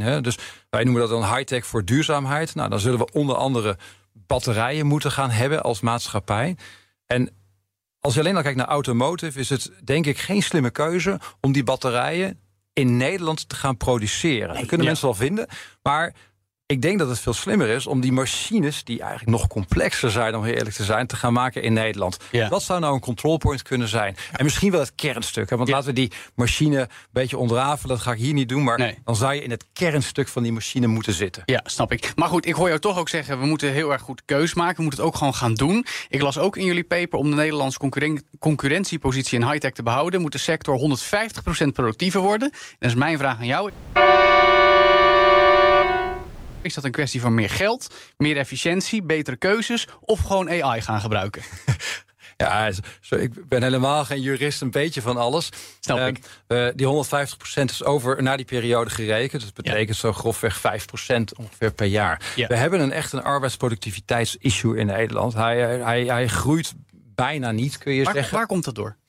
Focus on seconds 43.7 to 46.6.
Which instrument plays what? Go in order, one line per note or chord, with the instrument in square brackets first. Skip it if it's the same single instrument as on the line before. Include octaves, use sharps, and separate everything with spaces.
[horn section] G3 F4 F#4 [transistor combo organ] D5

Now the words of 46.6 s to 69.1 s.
Is dat een kwestie van meer geld, meer efficiëntie, betere keuzes... of gewoon AI gaan gebruiken? Ja, zo, ik ben helemaal geen jurist, een beetje van alles. Snap Eh, ik. eh, die 150% is over na die periode gerekend. Dat betekent zo grofweg 5% ongeveer per jaar. Ja. We hebben een echt een arbeidsproduktiviteitsissue in Nederland. Hij, hij, hij groeit bijna niet, kun je Waar, zeggen. waar komt dat door?